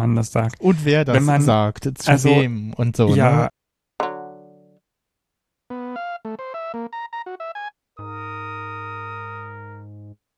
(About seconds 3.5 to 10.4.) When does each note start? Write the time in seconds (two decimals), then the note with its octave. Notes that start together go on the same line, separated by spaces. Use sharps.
4.00 D3 F#3
5.70 B3
5.96 F5
6.25 A3
6.39 C5
6.54 E5
6.74 A#3
6.93 A#5
7.13 A#5
7.26 F#4
7.40 E5
7.55 G#5
7.99 G#2 A#4 D#6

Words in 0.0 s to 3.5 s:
man das sagt. und wer das man- sagt, zu also, wem und so. ja,